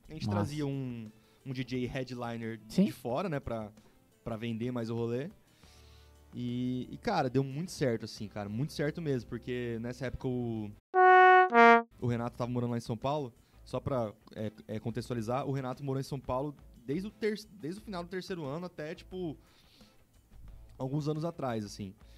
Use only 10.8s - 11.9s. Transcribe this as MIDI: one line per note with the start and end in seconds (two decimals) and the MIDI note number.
10.95 11.44 66
11.53 11.77 58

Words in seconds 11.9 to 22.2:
o Renato tava morando lá em São Paulo, só pra é, é, contextualizar, o Renato morou em São Paulo desde o, ter, desde o final do terceiro ano até, tipo, alguns anos atrás, assim.